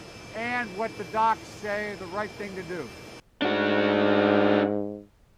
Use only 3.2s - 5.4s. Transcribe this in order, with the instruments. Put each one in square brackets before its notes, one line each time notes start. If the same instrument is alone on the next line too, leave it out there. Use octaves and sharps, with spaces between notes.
[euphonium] G#2 [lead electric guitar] D4 F#4